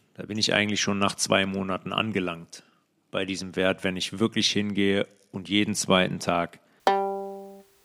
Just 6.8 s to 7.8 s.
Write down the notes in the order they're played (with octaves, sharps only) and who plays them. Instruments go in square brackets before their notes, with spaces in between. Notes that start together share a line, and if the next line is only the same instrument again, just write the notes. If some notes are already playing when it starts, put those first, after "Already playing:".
[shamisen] G3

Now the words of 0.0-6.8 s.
da bin ich eigentlich schon nach zwei Monaten angelangt bei diesem Wert, wenn ich wirklich hingehe und jeden zweiten Tag